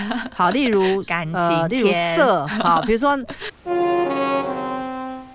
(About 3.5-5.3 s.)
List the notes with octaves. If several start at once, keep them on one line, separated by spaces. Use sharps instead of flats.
D#2 C#3 F#3 F4
C#4
C4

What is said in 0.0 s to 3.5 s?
好，例如感情、 呃，例如色，好，比如说。